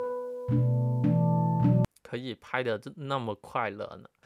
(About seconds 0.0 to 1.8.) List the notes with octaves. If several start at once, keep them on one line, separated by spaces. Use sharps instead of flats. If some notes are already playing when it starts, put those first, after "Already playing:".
Already playing: B4
B2 A3 D4
E3 A3 D4
B2 F#3 D4